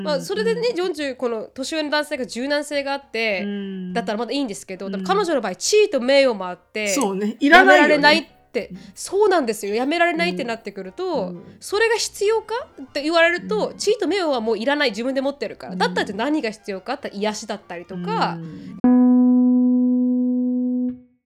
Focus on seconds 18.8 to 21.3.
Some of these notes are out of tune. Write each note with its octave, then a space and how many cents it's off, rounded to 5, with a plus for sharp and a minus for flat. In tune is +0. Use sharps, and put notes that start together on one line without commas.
B3 +15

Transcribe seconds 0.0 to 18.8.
まあ、それでね40この年上の男性が柔軟性があって、うん。だったらまだいいんですけど、彼女の場合地位と名誉もあってそうね。いらやないよ、ね、められないってそうなんですよ。やめられないってなってくると、うん。それが必要かって言われると、うん。地位と名誉はもういらない自分で持ってるから、うん。だったら何が必要かって癒しだったりとか、うん。